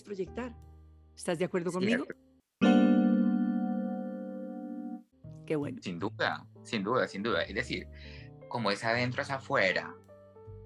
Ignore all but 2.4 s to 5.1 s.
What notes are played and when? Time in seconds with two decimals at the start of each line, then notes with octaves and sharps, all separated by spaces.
2.61 G3 A#3 B3 D4 C5 F#5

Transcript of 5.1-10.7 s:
Qué bueno. Sin duda, sin duda, sin duda. Es decir, como es adentro es afuera.